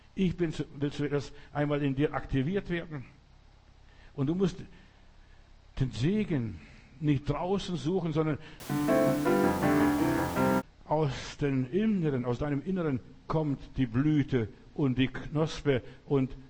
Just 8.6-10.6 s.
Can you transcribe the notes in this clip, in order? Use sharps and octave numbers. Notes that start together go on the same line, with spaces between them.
D3
A3 C4 E4
D3
G3 B3 F4 B4
F2
D3 A3 D4 G4
D2
C3 E3
F2
C3 G3 C4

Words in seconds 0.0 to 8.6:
Ich bin, will zuerst einmal in dir aktiviert werden. Und du musst den Segen nicht draußen suchen, sondern